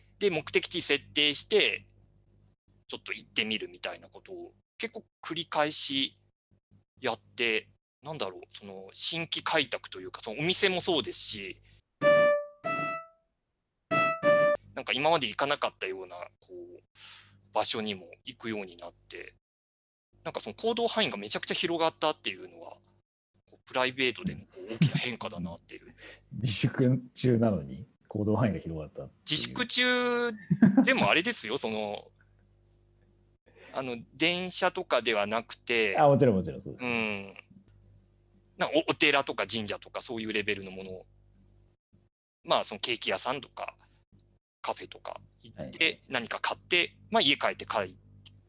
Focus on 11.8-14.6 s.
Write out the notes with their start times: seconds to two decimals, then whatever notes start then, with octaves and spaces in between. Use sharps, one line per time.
12.03 D5
12.65 E5
13.92 E5
14.24 D5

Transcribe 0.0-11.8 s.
で、目的地設定して、ちょっと行ってみるみたいなことを結構繰り返しやって、なんだろう、その新規開拓というか、そのお店もそうですし、